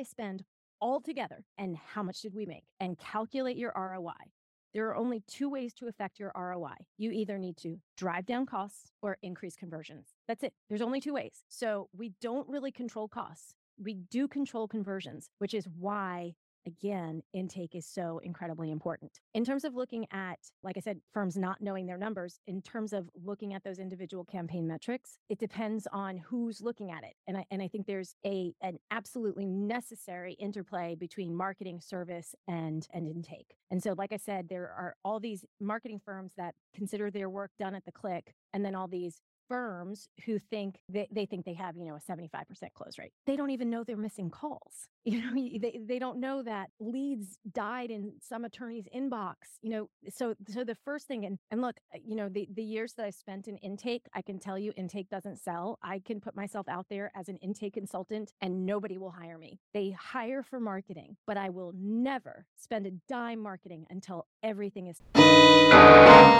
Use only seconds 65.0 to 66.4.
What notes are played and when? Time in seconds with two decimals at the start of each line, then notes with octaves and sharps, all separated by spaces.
65.15 G2 D#3 B4 D#5
65.72 E2 D3 G3 C#4 D4 B4 D#5
66.06 C#2 A#3 A5 C6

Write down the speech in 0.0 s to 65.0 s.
spend all together and how much did we make and calculate your ROI. There are only two ways to affect your ROI. You either need to drive down costs or increase conversions. That's it. There's only two ways. So we don't really control costs. We do control conversions, which is why again, intake is so incredibly important. In terms of looking at, like I said, firms not knowing their numbers, in terms of looking at those individual campaign metrics, it depends on who's looking at it. And I, and I think there's a an absolutely necessary interplay between marketing, service, and and intake. And so, like I said, there are all these marketing firms that consider their work done at the click, and then all these firms who think they, they think they have, you know, a 75% close rate. They don't even know they're missing calls. You know, they, they don't know that leads died in some attorney's inbox, you know. So so the first thing and and look, uh, you know, the the years that I spent in intake, I can tell you intake doesn't sell. I can put myself out there as an intake consultant and nobody will hire me. They hire for marketing, but I will never spend a dime marketing until everything is